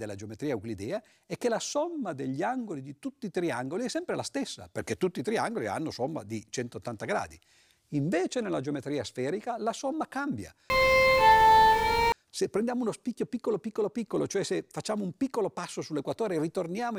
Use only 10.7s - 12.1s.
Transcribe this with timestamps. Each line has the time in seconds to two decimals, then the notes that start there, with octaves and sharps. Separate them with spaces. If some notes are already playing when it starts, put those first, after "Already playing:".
Already playing: C5
11.20 A4
11.74 A#4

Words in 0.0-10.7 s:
della geometria euclidea è che la somma degli angoli di tutti i triangoli è sempre la stessa, perché tutti i triangoli hanno somma di 180 gradi. Invece nella geometria sferica la somma cambia,